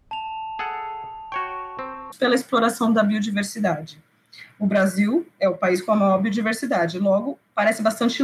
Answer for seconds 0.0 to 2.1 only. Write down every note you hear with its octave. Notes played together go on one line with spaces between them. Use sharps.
A5 F7
G#4 A4 F#5
F#4 C#5 G5 C#6
C4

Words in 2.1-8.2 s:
pela exploração da biodiversidade? O Brasil é o país com a maior biodiversidade, logo parece bastante